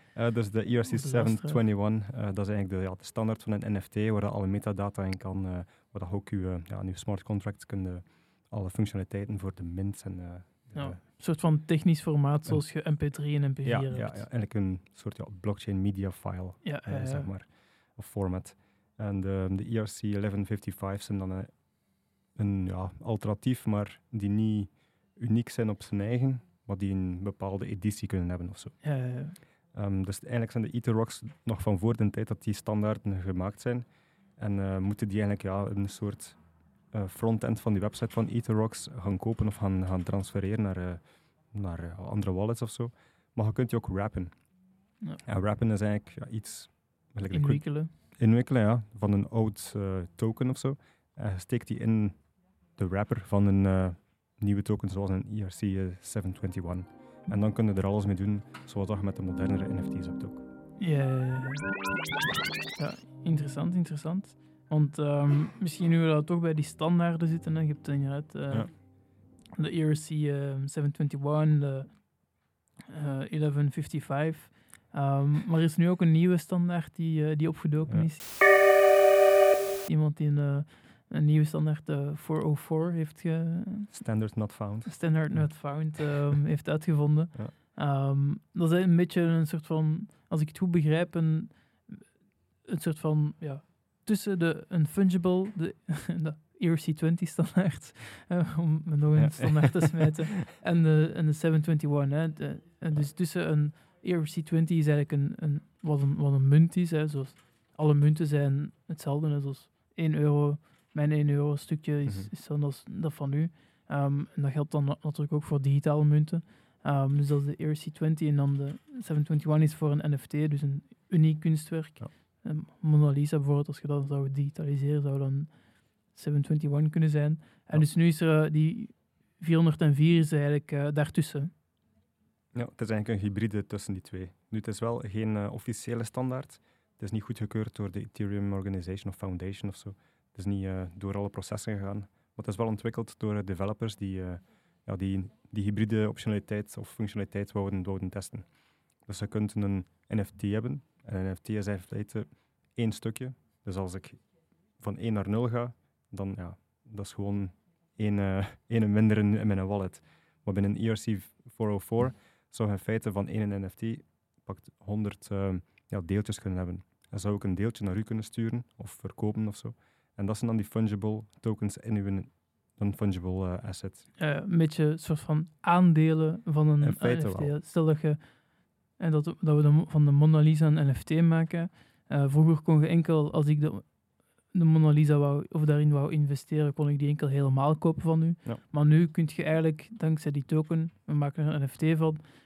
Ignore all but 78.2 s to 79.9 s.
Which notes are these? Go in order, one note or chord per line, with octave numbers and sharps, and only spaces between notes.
G4 D5 D#5 F#5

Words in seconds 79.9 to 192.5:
Iemand die een, uh, een nieuwe standaard uh, 404 heeft ge... Standard not found. Standard not found um, heeft uitgevonden. Ja. Um, dat is een beetje een soort van, als ik het goed begrijp, een, een soort van, ja, tussen de, een fungible, de, de ERC20 standaard, uh, om nog een standaard te smijten, en de, en de 721. Hè. De, dus tussen een ERC20 is eigenlijk een, een, wat, een, wat een munt is. Hè, zoals alle munten zijn hetzelfde. Hè, zoals 1 euro, mijn 1 euro stukje is, mm -hmm. is dan als dat van u. Um, en dat geldt dan natuurlijk ook voor digitale munten. Um, dus dat is de ERC20 en dan de 721 is voor een NFT, dus een uniek kunstwerk. Ja. Um, Mona Lisa bijvoorbeeld, als je dat zou digitaliseren, zou dan 721 kunnen zijn. En ja. dus nu is er uh, die 404 is eigenlijk uh, daartussen. Ja, het is eigenlijk een hybride tussen die twee. Nu, het is wel geen uh, officiële standaard. Het is niet goedgekeurd door de Ethereum Organization of Foundation of zo. Het is niet door alle processen gegaan. Maar het is wel ontwikkeld door developers die, ja, die die hybride optionaliteit of functionaliteit wouden, wouden testen. Dus je kunt een NFT hebben. En een NFT is in feite één stukje. Dus als ik van 1 naar 0 ga, dan ja, dat is gewoon één, uh, minder in, mijn wallet. Maar binnen ERC 404 zou je in feite van één NFT pakt 100 uh, ja, deeltjes kunnen hebben. Dan zou ik een deeltje naar u kunnen sturen of verkopen of zo. En dat zijn dan die fungible tokens in uw non-fungible uh, asset. Uh, een beetje een soort van aandelen van een NFT. Stel dat je en dat, dat we de, van de Mona Lisa een NFT maken. Uh, vroeger kon je enkel, als ik de, de Mona Lisa wou, of daarin wou investeren, kon ik die enkel helemaal kopen van u. Ja. Maar nu kun je eigenlijk, dankzij die token, we maken er een NFT van,